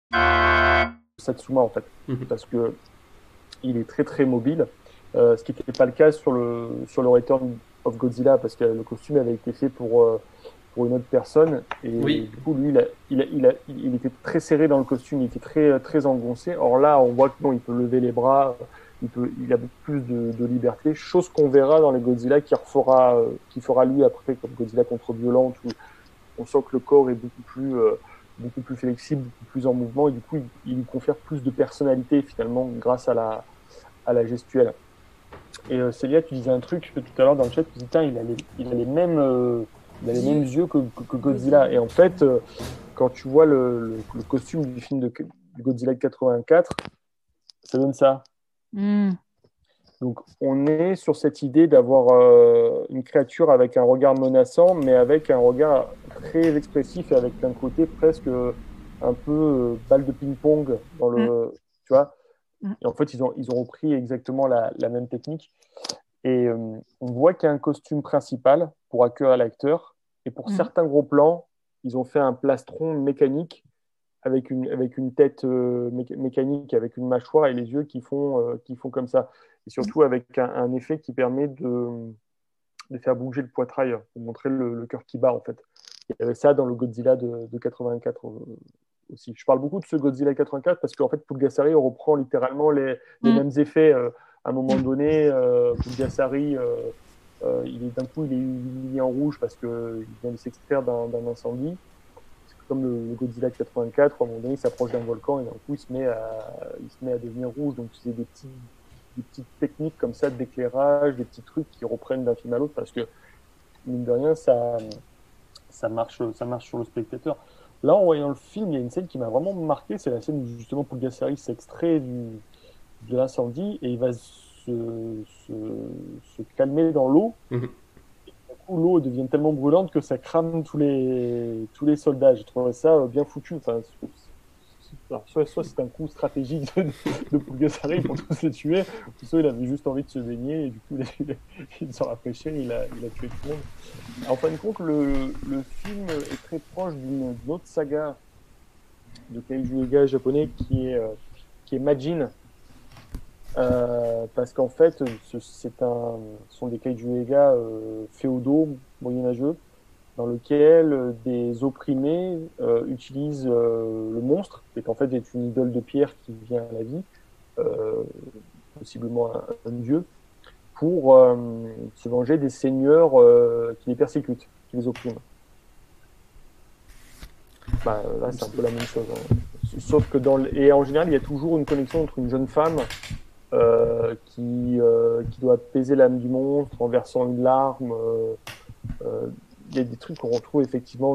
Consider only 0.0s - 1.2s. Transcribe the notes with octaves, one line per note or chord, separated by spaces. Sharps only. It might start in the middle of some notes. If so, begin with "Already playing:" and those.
D#2 F4 E5 F#5 C#6 G6